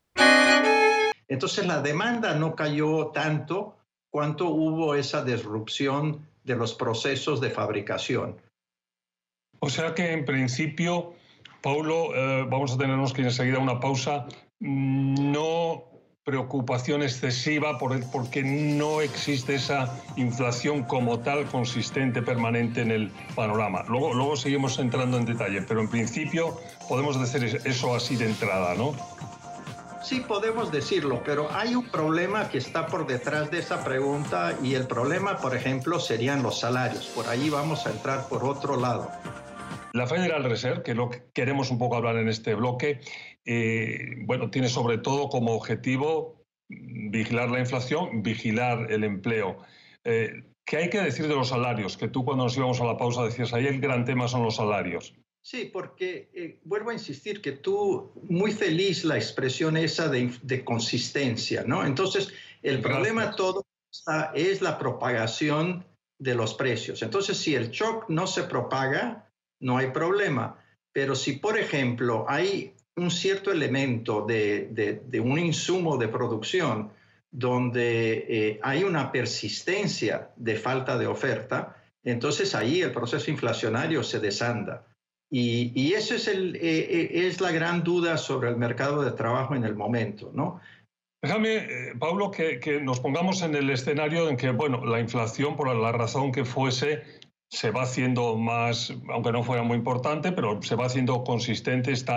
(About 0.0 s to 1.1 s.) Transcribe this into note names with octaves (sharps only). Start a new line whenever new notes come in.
C4 D4 F#4 D#5 G#5 F#6
A4 G#5